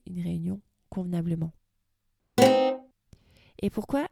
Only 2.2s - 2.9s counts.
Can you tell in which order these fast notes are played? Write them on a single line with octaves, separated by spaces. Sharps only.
B3 C4 D#4